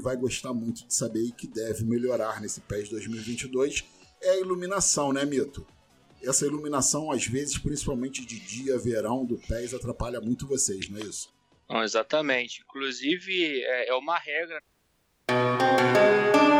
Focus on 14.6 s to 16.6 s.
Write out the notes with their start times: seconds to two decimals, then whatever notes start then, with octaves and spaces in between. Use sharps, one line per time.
15.29 B2
15.60 C4
15.78 B2
15.95 G#3
16.34 D4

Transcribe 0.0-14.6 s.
vai gostar muito de saber e que deve melhorar nesse PES 2022, é a iluminação, né, Mito? Essa iluminação, às vezes, principalmente de dia, verão do PES, atrapalha muito vocês, não é isso? Não, exatamente. Inclusive, é, é uma regra